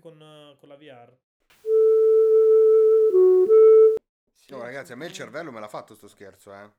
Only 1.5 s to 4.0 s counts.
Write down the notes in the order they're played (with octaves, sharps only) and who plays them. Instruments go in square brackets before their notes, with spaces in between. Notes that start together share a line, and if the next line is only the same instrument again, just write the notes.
[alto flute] A4
F#4
A4